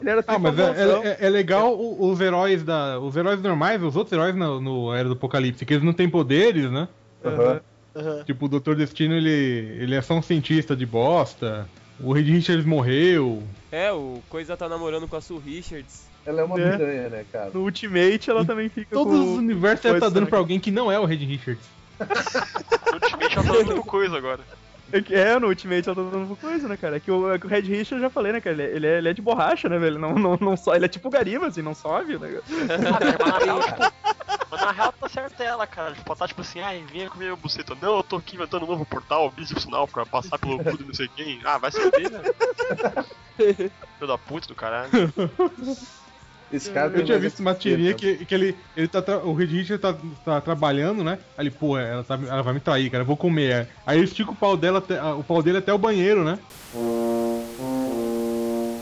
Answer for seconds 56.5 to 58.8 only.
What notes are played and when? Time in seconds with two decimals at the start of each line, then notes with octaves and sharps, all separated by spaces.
56.75 A#2
57.59 C3
57.87 A#2